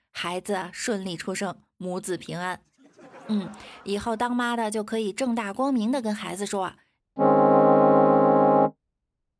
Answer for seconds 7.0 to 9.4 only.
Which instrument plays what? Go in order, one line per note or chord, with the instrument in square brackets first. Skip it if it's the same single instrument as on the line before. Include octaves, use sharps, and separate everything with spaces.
[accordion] D#3 G#3 C4 C#4